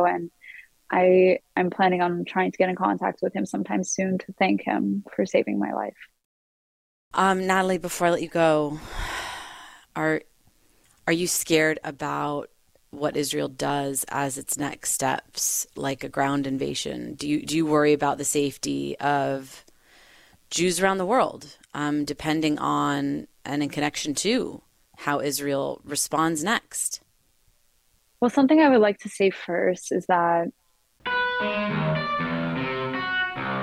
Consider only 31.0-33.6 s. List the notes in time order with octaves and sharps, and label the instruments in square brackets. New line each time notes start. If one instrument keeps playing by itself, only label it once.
[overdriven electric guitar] B4
G#3
D#2
D5
E2
C3
F#4
C2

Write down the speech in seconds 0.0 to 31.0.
And I I'm planning on trying to get in contact with him sometime soon to thank him for saving my life. Um, Natalie, before I let you go, are are you scared about what Israel does as its next steps, like a ground invasion? Do you do you worry about the safety of Jews around the world, um, depending on and in connection to how Israel responds next? Well, something I would like to say first is that